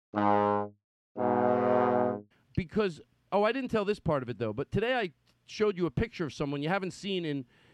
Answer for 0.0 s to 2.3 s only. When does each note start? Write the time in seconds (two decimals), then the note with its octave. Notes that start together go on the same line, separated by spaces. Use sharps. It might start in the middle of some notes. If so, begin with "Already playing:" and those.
0.15 G#2
1.18 G#2 B2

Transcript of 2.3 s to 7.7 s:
because oh, I didn't tell this part of it though, but today I showed you a picture of someone you haven't seen in